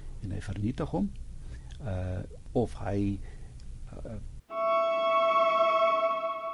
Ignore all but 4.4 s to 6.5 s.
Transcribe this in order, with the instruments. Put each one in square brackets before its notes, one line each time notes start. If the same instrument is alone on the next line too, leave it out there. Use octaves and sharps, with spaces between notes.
[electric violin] E5 C#6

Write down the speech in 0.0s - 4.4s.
en hy vernietig hom. Uh of hy uh,